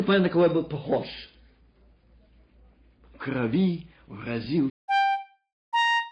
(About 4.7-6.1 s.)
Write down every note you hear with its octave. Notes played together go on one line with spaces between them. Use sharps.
G5
A#5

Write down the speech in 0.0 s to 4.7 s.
понять, на кого я был похож. Крови вразил